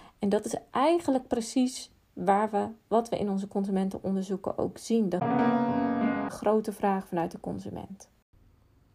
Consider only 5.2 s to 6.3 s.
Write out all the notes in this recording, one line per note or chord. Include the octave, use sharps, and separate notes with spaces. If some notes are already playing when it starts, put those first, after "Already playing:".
C#3 A#3
B3
A#3
F#1
G#3